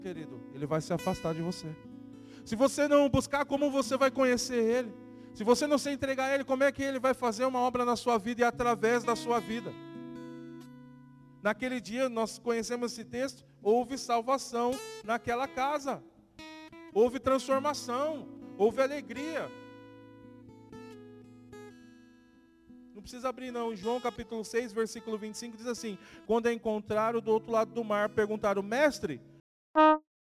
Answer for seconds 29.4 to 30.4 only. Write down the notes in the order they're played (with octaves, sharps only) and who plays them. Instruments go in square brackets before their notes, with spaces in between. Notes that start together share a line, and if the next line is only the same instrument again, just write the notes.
[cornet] D#4